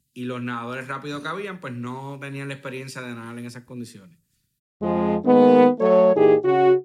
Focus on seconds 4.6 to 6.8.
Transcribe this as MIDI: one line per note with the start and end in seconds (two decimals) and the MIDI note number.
4.81 5.15 41
4.81 5.15 53
4.81 5.15 56
5.25 5.68 51
5.25 5.68 56
5.25 5.68 58
5.25 5.68 59
5.80 6.11 54
5.80 6.11 57
5.80 6.11 69
5.80 6.11 73
6.15 6.35 46
6.15 6.35 52
6.15 6.35 63
6.15 6.35 67
6.15 6.35 68
6.44 6.72 49
6.44 6.72 66